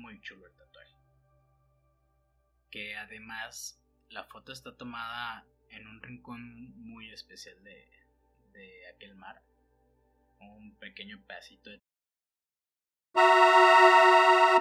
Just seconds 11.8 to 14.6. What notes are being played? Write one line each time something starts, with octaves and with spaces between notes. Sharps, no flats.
F#4 E5 A#5